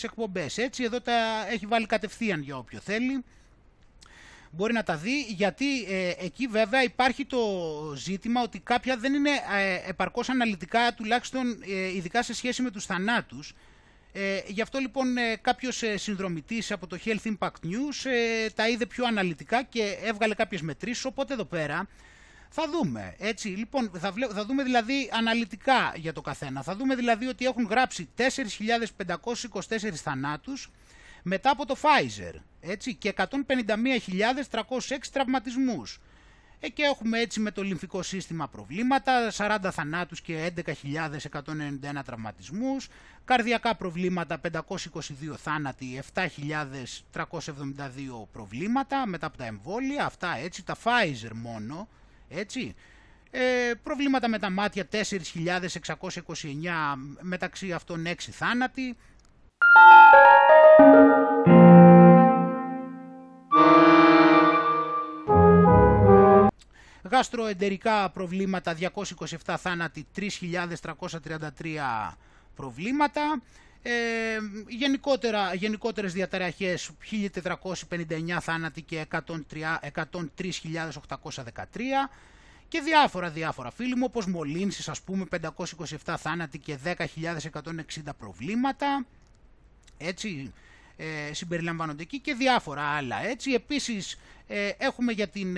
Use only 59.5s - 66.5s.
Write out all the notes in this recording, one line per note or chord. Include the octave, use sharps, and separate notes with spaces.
F6
A5
G#5
C#5
A#5
D#5
D#5
C#4
A#4
F3 A#3 C4
D#3 E3 D6
F2 G#4
C#2 G#2 B4
G3 G#3 G4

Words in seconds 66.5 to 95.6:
γαστροεντερικά προβλήματα 227 θάνατοι, 3.333 προβλήματα. Ε, γενικότερα, γενικότερες διαταραχές 1459 θάνατοι και 103.813 και διάφορα διάφορα. Φίλοι μου όπως μολύνσεις ας πούμε 527 θάνατοι και 10.160 προβλήματα. Έτσι ε, συμπεριλαμβάνονται εκεί και διάφορα άλλα έτσι επίσης ε, έχουμε για, την,